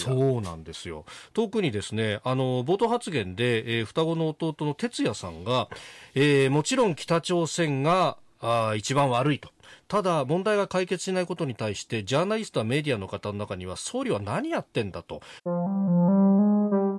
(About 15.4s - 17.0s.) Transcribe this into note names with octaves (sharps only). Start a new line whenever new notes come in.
F3
G3
F3
G3
G#3
G3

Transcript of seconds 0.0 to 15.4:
そうなんですよ。特にですね、あの、冒頭発言で、えー双子の弟の哲也さんが、えーもちろん北朝鮮が、あー一番悪いと。ただ、問題が解決しないことに対して、ジャーナリストやメディアの方の中には、総理は何やってんだと。